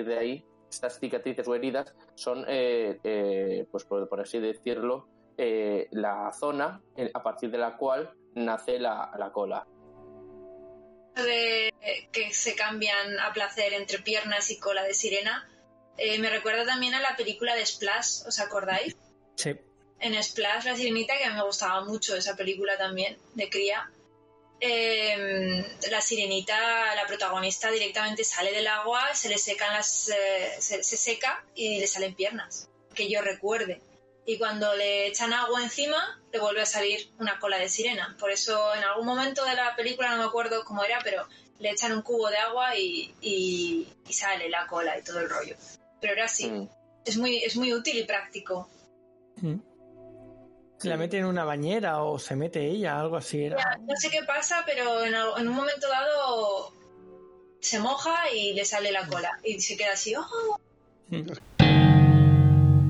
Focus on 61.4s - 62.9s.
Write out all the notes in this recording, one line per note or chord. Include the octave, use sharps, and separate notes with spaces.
F#1 D#3